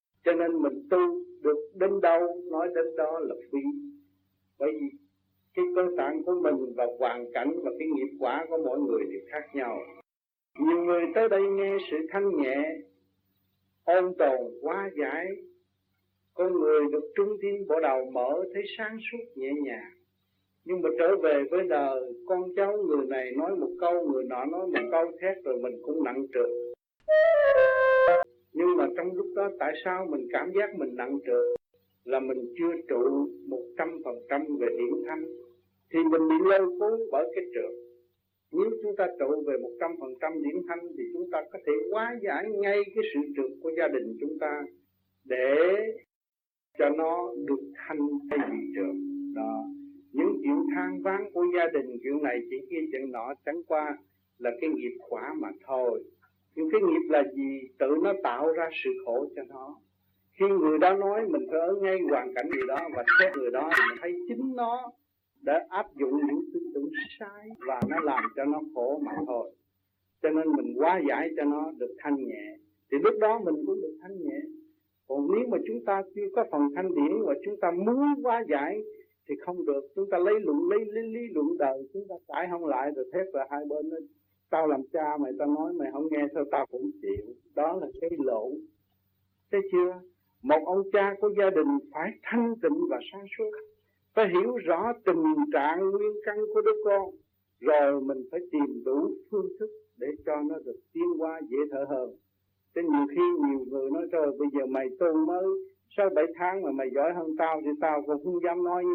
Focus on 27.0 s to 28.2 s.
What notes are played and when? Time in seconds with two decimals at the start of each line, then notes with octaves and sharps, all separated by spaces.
27.09 D#5
27.23 E5
27.34 D5
27.44 C#5
27.54 C5
28.08 F5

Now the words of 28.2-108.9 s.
nhưng mà trong lúc đó, tại sao mình cảm giác mình nặng trược là mình chưa trụ một trăm phần trăm về điểm thanh. Thì mình bị lôi cuốn bởi cái trượt nếu chúng ta trụ về một trăm phần trăm điểm thanh, thì chúng ta có thể hóa giải ngay cái sự trượt của gia đình chúng ta để cho nó được thanh thay vì trượt đó. Những chuyện than ván của gia đình, chuyện này, chuyện kia, chuyện nọ, chẳng qua là cái nghiệp quả mà thôi những cái nghiệp là gì? Tự nó tạo ra sự khổ cho nó. Khi người đó nói mình phải ở ngay hoàn cảnh người đó và xét người đó mình thấy chính nó đã áp dụng những tư tưởng sai và nó làm cho nó khổ mà thôi. Cho nên mình hóa giải cho nó được thanh nhẹ. Thì lúc đó mình cũng được thanh nhẹ. Còn nếu mà chúng ta chưa có phần thanh điển và chúng ta muốn hóa giải thì không được. Chúng ta lấy luận lấy lý, lý luận đời chúng ta cãi không lại rồi thét là hai bên nó tao làm cha mày, tao nói mày không nghe sao tao cũng chịu. Đó là cái lỗ. Thấy chưa? Một ông cha của gia đình phải thanh tịnh và sáng suốt. Phải hiểu rõ tình trạng nguyên căn của đứa con. Rồi mình phải tìm đủ phương thức để cho nó được tiến qua dễ thở hơn. Thế nhiều khi nhiều người nói rồi bây giờ mày tu mới, sau bảy tháng mà mày giỏi hơn tao thì tao cũng không dám nói với